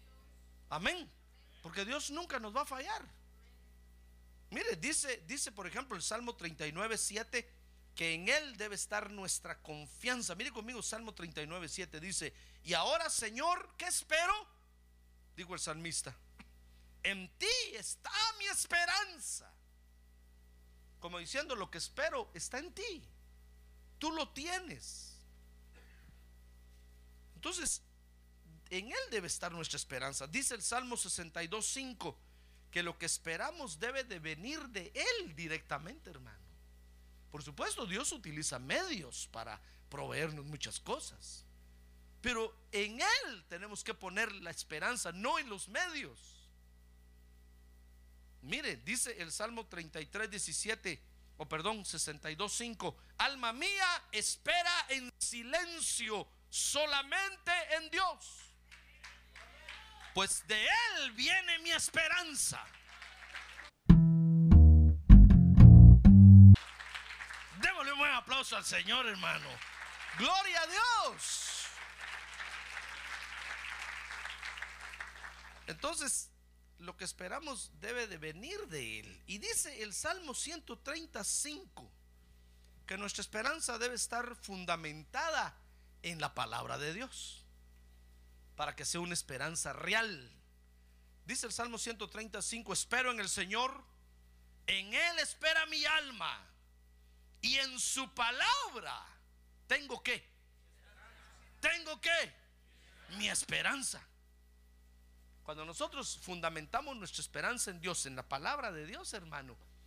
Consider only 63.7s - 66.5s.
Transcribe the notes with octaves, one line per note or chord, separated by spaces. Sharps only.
E3
D#2
G1 G2
F2 C3
A#1 E2
G2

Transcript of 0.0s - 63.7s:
Amén. Porque Dios nunca nos va a fallar. Mire, dice, dice por ejemplo el Salmo 39, 7 que en Él debe estar nuestra confianza. Mire conmigo Salmo 39, 7 dice, y ahora Señor, ¿qué espero? Digo el salmista, en ti está mi esperanza. Como diciendo, lo que espero está en ti. Tú lo tienes. Entonces, en Él debe estar nuestra esperanza. Dice el Salmo 62, 5, que lo que esperamos debe de venir de Él directamente, hermano. Por supuesto, Dios utiliza medios para proveernos muchas cosas. Pero en Él tenemos que poner la esperanza, no en los medios. Mire, dice el Salmo 33, 17, o perdón, 62, 5. Alma mía, espera en silencio solamente en Dios. Pues de Él viene mi esperanza.